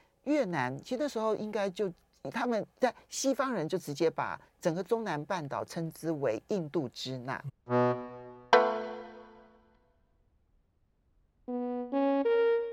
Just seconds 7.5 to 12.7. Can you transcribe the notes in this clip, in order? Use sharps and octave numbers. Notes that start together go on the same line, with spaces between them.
B2
A3 B3 F4
B3
C#4
A#4